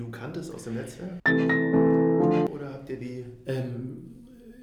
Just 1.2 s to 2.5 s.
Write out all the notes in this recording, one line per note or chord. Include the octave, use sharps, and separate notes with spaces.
C3 E3 A3 A6
A#6
C3 E3 A3
D3 F3 A3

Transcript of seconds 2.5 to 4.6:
oder habt ihr die? Ähm,